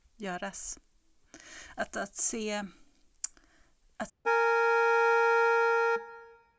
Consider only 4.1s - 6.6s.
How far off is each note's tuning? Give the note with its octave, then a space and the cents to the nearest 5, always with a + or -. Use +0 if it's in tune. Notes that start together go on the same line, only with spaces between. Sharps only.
A#4 -10 G#5 +0